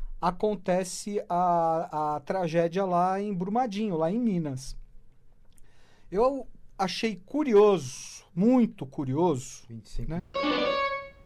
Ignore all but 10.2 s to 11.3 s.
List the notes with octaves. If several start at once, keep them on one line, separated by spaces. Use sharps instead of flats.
C#5
D4
B3
D5
C#5